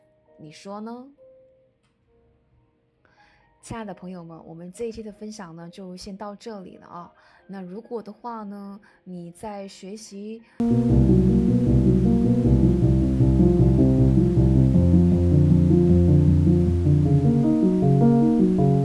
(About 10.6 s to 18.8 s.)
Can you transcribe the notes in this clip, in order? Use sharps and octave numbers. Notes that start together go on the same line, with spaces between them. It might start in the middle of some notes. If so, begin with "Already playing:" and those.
Already playing: A#3
B2
C2
F#3
A#3
B2
C2
F#3
A#3
B2
C2
F3
C2
C3
C2
F3
C2
C3
C2
F3
C2
C3
F2
F3
F2
D3
F2
F3
F2
D3
F2
F3
F2
D3
C#3
A#3
D#4
F#3
C#3
A#3
D#4
F#3
C#3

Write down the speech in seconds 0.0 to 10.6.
你说呢，亲爱的朋友们，我们这一期的分享呢，就先到这里了啊。那如果的话呢，你在学习